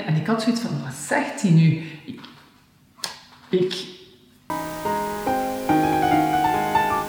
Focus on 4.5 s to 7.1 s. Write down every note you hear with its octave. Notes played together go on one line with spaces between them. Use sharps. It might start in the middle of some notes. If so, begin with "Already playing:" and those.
Already playing: E3 D#4 G#5 A#5 B5
G#3 A#5
C4 G5
D#3 G5
G#5
G5
F#5
D#3 F5
F#5
A5
G#3 G#5
A5
D6